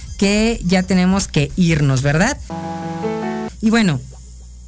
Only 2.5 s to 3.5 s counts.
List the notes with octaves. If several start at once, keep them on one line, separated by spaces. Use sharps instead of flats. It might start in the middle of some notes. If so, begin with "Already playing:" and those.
Already playing: F#2 E3 E4
E3
E3
A3 A4
A3 F#4